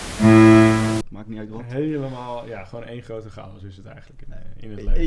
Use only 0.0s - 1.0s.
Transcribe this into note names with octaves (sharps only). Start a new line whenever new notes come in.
A2 E4